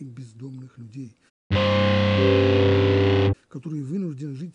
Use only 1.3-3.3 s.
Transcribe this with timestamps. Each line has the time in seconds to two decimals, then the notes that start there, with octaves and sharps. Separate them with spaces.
1.51 G2 C5
2.17 C#4 G4 B4